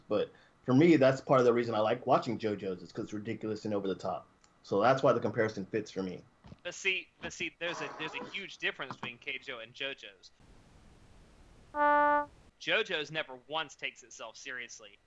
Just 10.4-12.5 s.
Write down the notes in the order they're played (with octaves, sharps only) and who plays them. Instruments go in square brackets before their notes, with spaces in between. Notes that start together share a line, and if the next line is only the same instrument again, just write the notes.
[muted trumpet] D4